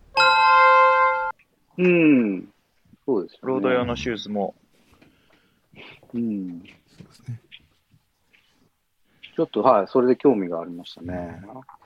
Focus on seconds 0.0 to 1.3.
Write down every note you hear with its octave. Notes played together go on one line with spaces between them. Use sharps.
C5 A5 F6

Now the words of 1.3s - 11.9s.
うん。そうです、ね、ロード用のシューズも。うん。ちょっと、はい、それで興味がありましたね。